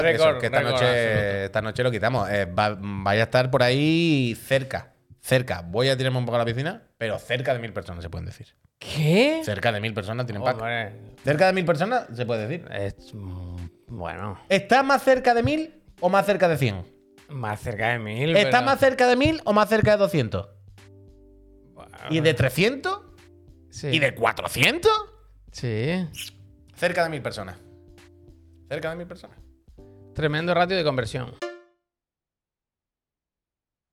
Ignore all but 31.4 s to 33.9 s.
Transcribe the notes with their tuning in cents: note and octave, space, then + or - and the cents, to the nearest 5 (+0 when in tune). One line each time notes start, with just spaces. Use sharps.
F4 +0 D5 +0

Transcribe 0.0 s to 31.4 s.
Récord, eso, que esta récord noche, absoluto. esta noche lo quitamos. Eh, va- vaya a estar por ahí cerca. Cerca. Voy a tirarme un poco a la piscina, pero cerca de mil personas se pueden decir. ¿Qué? Cerca de mil personas tienen pack. Cerca de mil personas se puede decir. es. mm, Bueno, ¿Está más cerca de mil o más cerca de 100? más cerca de mil. ¿Está pero- más cerca de mil o más cerca de 200? Bueno, ¿Y de 300? Sí. ¿Y de 400? Sí. Cerca de mil personas. Cerca de mil personas. Tremendo ratio de conversión.